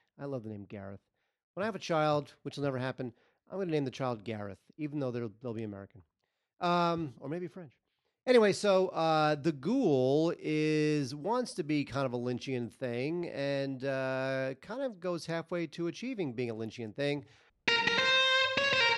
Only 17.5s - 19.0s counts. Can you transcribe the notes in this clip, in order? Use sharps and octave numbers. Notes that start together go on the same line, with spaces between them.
A#4
A#4
C5
C#5
C5
A#4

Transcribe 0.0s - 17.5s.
I love the name Gareth. When I have a child, which will never happen, I'm going to name the child Gareth, even though they'll they'll be American, um, or maybe French. Anyway, so uh, the Ghoul is wants to be kind of a Lynchian thing, and uh, kind of goes halfway to achieving being a Lynchian thing.